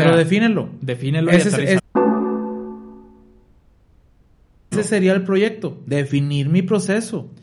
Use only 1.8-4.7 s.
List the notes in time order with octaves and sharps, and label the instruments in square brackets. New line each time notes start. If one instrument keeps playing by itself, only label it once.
[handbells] A3 C#4 F#4 B4 A5 D6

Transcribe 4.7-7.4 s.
ese sería el proyecto. Definir mi proceso.